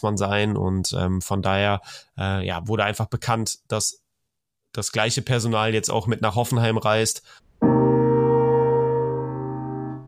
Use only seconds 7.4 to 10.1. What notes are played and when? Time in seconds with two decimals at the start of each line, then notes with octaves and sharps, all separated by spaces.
7.62 D#2 C3 A#4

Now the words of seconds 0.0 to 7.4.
man sein. Und ähm, von daher äh, ja, wurde einfach bekannt, dass das gleiche Personal jetzt auch mit nach Hoffenheim reist.